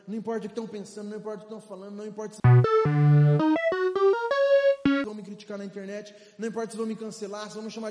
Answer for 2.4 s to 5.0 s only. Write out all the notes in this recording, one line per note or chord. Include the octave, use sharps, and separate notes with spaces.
B2
A4
D3
D#4
E5
F#4
G4
A#4
C#5
C#4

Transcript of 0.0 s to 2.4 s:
Não importa o que estão pensando, não importa o que estão falando, não importa se